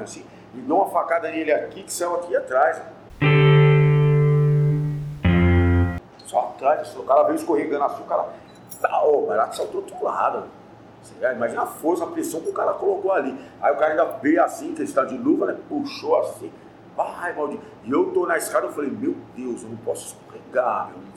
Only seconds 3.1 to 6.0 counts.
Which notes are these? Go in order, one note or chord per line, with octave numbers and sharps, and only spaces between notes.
D3 G4 A4
F2 F3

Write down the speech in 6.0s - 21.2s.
Só atrás, o cara veio escorregando assim, o cara. Tá, oh, mas lá saiu do outro lado. Imagina a força, a pressão que o cara colocou ali. Aí o cara ainda veio assim, que está de luva, né? Puxou assim. Vai, maldito. E eu tô na escada, eu falei, meu Deus, eu não posso escorregar, meu.